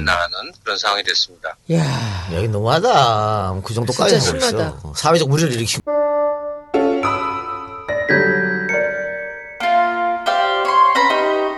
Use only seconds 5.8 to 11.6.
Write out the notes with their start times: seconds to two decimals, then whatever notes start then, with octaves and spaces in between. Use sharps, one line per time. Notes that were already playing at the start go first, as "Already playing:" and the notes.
5.87 D4
6.74 C#4 F4 F#4 A4
7.03 B5 D#6 E6 D7
7.89 D5 A#6
8.09 D3 F#3 G3 G6 G#6 B6
8.69 A#4 D5 C#7
9.60 A#3 F4
10.26 G4 C5 D5 F5
10.65 C#5 C6
10.95 C#4 B4 A#5 B5
11.09 D#4 G4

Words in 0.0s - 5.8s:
나가는 그런 상황이 됐습니다. 야, 여기 너무하다. 그 정도까지 진짜 심하다. 있어. 사회적 무리를 일으킨